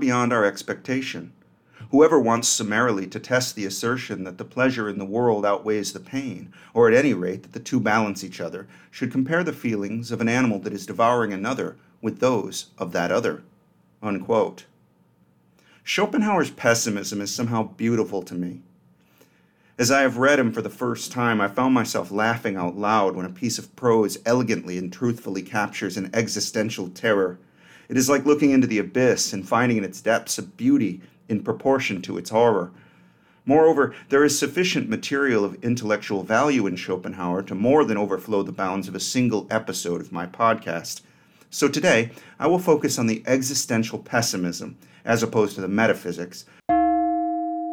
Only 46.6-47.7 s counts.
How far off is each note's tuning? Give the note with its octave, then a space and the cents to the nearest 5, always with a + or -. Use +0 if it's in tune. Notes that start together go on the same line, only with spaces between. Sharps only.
D#4 +40 F5 +0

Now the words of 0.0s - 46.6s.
beyond our expectation. Whoever wants summarily to test the assertion that the pleasure in the world outweighs the pain, or at any rate that the two balance each other, should compare the feelings of an animal that is devouring another with those of that other. Unquote. Schopenhauer's pessimism is somehow beautiful to me. As I have read him for the first time, I found myself laughing out loud when a piece of prose elegantly and truthfully captures an existential terror. It is like looking into the abyss and finding in its depths a beauty in proportion to its horror. Moreover, there is sufficient material of intellectual value in Schopenhauer to more than overflow the bounds of a single episode of my podcast. So today, I will focus on the existential pessimism as opposed to the metaphysics,